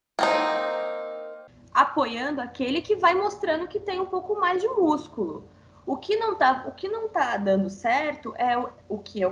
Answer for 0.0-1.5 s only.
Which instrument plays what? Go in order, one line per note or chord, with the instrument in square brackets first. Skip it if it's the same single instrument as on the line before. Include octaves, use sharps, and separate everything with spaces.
[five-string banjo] A#3 C4 D#4